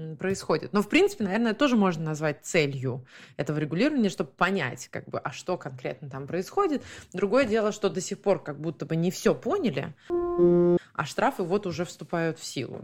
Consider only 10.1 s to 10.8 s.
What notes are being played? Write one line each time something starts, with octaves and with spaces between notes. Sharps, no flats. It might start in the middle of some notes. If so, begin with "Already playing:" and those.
Already playing: F4
F3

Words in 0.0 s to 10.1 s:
происходит. Но, в принципе, наверное, тоже можно назвать целью этого регулирования, чтобы понять, как бы, а что конкретно там происходит. Другое дело, что до сих пор как будто бы не все поняли,